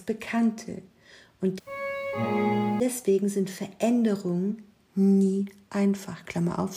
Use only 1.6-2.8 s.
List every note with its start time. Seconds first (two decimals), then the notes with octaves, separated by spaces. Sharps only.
1.71 C#5
2.16 A#2 G#3 G#4